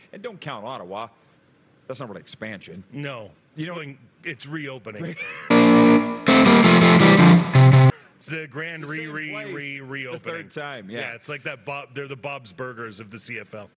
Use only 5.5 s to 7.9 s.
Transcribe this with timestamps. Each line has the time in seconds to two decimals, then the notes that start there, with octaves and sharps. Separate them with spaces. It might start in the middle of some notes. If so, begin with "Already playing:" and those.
Already playing: A#3 D4
6.28 A3 C4
6.46 G3 A#3
6.64 F3 A3
6.82 F3 A3
7.00 E3 G3
7.19 D3 F3
7.55 C3
7.73 C3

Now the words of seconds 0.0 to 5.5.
And don't count Ottawa. That's not really expansion. No, you know it's reopening.